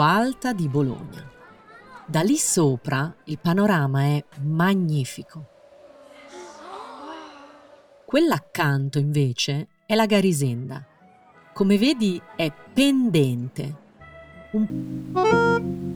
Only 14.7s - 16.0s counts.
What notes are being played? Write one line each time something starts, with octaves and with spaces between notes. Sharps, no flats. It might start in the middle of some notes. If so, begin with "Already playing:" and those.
Already playing: C3 F#3 C4 D#4
F#4
A4
F2 C#3 F#3 C4 F4 A#4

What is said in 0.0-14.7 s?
alta di Bologna. Da lì sopra il panorama è magnifico. Quella accanto invece è la Garisenda. Come vedi è pendente, un